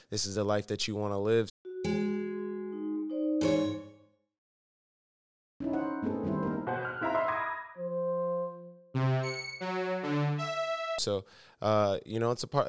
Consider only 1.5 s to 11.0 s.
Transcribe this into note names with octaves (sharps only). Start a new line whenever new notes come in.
F#4
G#3
D#4
D#4 C5 D5
G#2 A4 C#5
C#4 D#4 E4
E4 C5 F#5
A3 B3 C4 G#4 A4
D#3 G3 C4 E4 C5
A#3 D#4 A#4
B2 C5 F#5
F6 F#6
C4 E4 E5 F5 A#5 B5
D#5 E5 C6 E6
A#5 B5 D6 D#6 G#6 A#6
F3 C5
C3
C#7
F#3
D3
E5